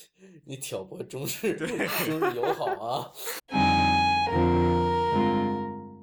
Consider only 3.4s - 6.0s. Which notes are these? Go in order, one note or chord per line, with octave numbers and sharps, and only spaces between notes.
F2 D3 G3 C4 D#4 G#5
F2 D3 F3 C4 A#4
G2 D3 G#3 C4 F4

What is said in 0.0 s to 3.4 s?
你挑拨中日中日友好啊！